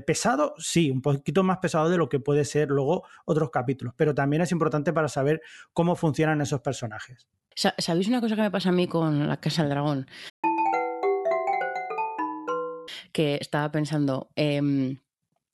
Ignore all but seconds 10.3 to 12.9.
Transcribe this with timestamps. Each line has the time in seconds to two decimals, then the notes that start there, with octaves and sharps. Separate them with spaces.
10.44 E4 A5
10.58 A5
10.66 G5
10.73 B4 F#5
11.03 G4 F#5
11.25 E5
11.31 F#4 F#5
11.47 G5
11.53 F#5
11.61 C5
11.75 F#5
11.90 A4
11.98 A5
12.18 D#4 B5
12.48 B4 C6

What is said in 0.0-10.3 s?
Pesado, sí, un poquito más pesado de lo que puede ser luego otros capítulos, pero también es importante para saber cómo funcionan esos personajes. ¿Sabéis una cosa que me pasa a mí con la Casa del Dragón?